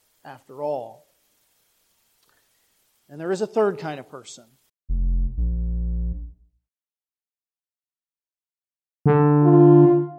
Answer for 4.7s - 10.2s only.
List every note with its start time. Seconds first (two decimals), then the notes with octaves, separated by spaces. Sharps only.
4.89 F1
5.37 A#1
9.06 D3
9.44 F4